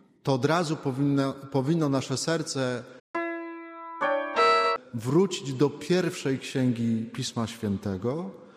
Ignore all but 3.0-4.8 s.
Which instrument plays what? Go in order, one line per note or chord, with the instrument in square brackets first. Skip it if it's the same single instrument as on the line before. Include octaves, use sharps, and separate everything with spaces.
[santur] E4
D4 C#5 G5
[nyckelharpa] A#4 E5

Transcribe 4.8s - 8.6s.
wrócić do pierwszej księgi Pisma Świętego,